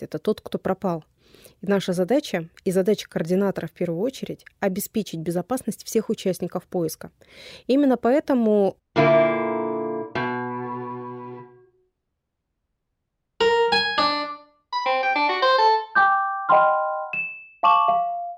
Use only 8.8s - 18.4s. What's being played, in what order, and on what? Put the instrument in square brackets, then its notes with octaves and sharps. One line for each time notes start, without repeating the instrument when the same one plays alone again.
[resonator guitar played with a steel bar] A#2 D3 A#3 E4
B2
[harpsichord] A#4
G#5
D4
[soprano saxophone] B5
C4
G5
D4
F#4
C5
A4
[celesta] G5 G#5 D6 G6
D#5 F#5 G5 B5 C6 F6
E7
F5 A5 C#6 D6 E7 F#7
F5